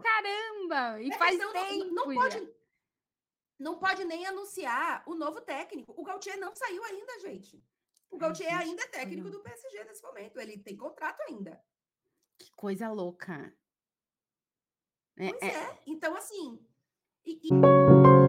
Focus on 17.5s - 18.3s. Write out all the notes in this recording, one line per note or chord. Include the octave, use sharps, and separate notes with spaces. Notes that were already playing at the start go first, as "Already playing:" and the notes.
Already playing: C#3 F#3
C#5 C#6
C#3 F#3
C5 C6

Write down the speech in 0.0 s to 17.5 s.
Caramba! E é, faz não, tempo! Não, não pode, não pode nem anunciar o novo técnico. O Gautier não saiu ainda, gente. O Gautier Ai, ainda é técnico do PSG nesse momento. Ele tem contrato ainda. Que coisa louca. É, pois é. é. Então, assim, e,